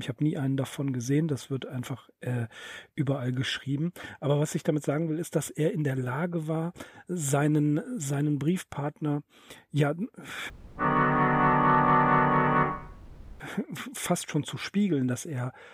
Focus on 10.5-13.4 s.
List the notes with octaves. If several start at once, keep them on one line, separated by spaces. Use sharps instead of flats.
D3 D#3 F#3 B3 D4 F#4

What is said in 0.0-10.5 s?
Ich habe nie einen davon gesehen. Das wird einfach äh, überall geschrieben. Aber was ich damit sagen will, ist, dass er in der Lage war, seinen seinen Briefpartner ja